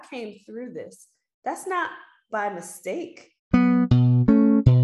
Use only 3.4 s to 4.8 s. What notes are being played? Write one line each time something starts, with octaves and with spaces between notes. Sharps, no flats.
F#3 B3
B2
A3 C#4
B2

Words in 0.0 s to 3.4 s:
came through this. That's not by mistake,